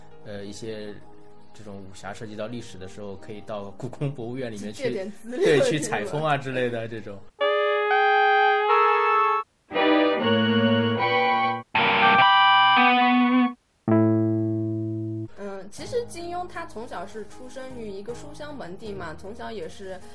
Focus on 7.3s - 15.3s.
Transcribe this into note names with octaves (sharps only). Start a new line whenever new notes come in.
G#4 D5
G5
A4 A#4 C#6 E6
D#4 E4 G4 B4 D5
A2 A#3 A#4 C#5 F#6
A#2 B4 G5 B5 C#6 C#7
G2 A#3
G5 D6
C3 B5
B3
C#6
A2 E4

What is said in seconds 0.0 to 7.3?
呃一些。这种武侠涉及到历史的时候，可以到故宫博物院里面去，对，去采风啊之类的这种。